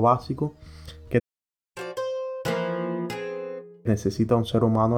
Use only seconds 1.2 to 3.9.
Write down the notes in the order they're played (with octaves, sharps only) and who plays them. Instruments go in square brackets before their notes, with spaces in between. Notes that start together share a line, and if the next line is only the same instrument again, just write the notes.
[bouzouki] F3 F#4 D5
C5
[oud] E3 F3 A#3 [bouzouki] C5
[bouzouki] B3 C4 [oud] G#4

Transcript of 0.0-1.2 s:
básico que